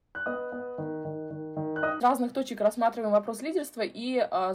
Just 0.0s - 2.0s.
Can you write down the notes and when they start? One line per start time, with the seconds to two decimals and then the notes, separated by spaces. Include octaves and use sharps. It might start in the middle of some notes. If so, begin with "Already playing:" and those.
0.15 F#6
0.26 B3 D#5 D#6
0.52 B3
0.78 D#3
1.05 D#3
1.31 D#3
1.57 D#3
1.76 F#6
1.83 D#4 D#5 D#6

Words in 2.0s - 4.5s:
разных точек рассматриваем вопрос лидерства и э,